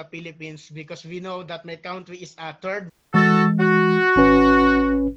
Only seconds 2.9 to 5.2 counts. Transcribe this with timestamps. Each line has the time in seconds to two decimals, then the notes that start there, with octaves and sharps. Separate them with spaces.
3.14 E3 G#3 F#4 A4
3.59 F#4
4.16 G#1 C#4 B4